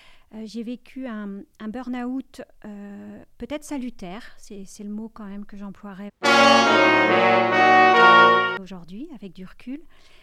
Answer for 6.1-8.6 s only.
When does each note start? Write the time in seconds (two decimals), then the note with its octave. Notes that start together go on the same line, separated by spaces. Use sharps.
6.23 A#2 F#3 A#3 C#4
6.66 A2 F#3 C4 D#4
7.09 A#2 F#3
7.50 A#2 F#3 D#4 F#4
7.93 A#2 F3 F#4 A#4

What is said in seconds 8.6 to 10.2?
aujourd'hui avec du recul,